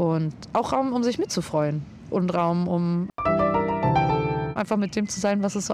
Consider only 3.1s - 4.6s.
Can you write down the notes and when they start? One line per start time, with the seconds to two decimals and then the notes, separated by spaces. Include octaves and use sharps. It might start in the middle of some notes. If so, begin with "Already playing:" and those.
3.18 D6
3.25 G2 E3 G3 E5 E6
3.39 D5 D6
3.54 A#4 A#5
3.68 A#5
3.83 D2 C3 E3 G3 C4 A5
3.96 G5
4.09 A4 A5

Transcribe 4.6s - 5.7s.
einfach mit dem zu sein, was es so